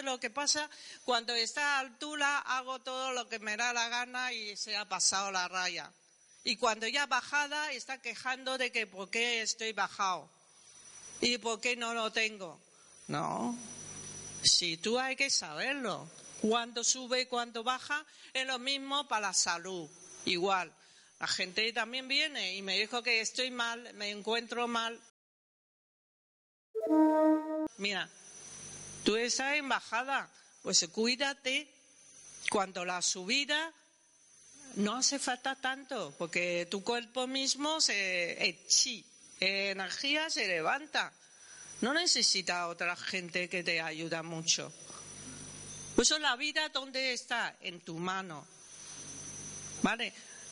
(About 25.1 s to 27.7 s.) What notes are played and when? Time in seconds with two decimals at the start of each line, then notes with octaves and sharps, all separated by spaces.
26.75 A4
26.82 E5
26.88 D#4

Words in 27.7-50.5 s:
Mira, tú estás en bajada, pues cuídate. Cuando la subida no hace falta tanto, porque tu cuerpo mismo se chi, energía se levanta. No necesita otra gente que te ayuda mucho. Pues eso la vida, ¿dónde está? En tu mano. ¿Vale?